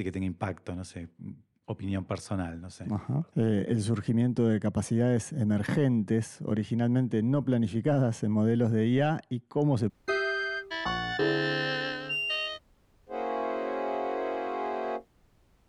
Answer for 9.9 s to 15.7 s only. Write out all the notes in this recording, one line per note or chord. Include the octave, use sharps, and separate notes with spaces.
G4 E5 D#6 G6 C7
E4 A6
A#1 F#5 C#6 F#6
D3 C4 E4 G#4
F7
D#5
A#3 C#4 E4 F#4 G#4 C5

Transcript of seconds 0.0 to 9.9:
que tenga impacto, no sé, opinión personal, no sé. Eh, el surgimiento de capacidades emergentes, originalmente no planificadas en modelos de IA, y cómo se